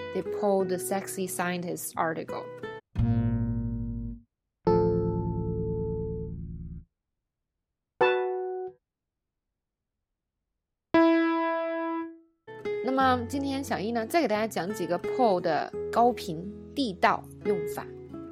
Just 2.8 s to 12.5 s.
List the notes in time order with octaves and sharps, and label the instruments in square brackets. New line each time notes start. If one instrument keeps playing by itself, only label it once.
[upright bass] G#1 A#2
[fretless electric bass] D1 A1 F3 [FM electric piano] A4
[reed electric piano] F#4 F#5 [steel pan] B4 A5
[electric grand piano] E4